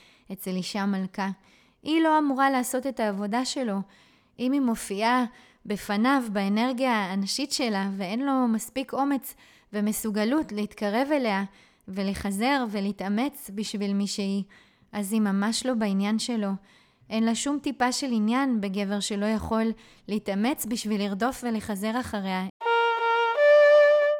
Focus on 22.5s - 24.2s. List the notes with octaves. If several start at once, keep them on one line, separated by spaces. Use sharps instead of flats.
A#4
A#4
D5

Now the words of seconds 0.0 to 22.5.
אצל אישה מלכה. היא לא אמורה לעשות את העבודה שלו. אם היא מופיעה בפניו באנרגיה הנשית שלה ואין לו מספיק אומץ ומסוגלות להתקרב אליה ולחזר ולהתאמץ בשביל מי שהיא, אז היא ממש לא בעניין שלו. אין לה שום טיפה של עניין בגבר שלא יכול להתאמץ בשביל לרדוף ולחזר אחריה.